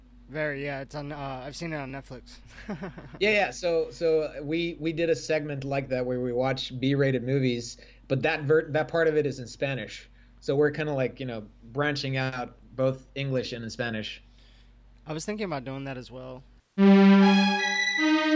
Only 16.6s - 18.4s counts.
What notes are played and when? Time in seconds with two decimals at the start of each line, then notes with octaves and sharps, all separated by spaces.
16.77 G3
17.19 G#5
17.56 B6
17.97 D#4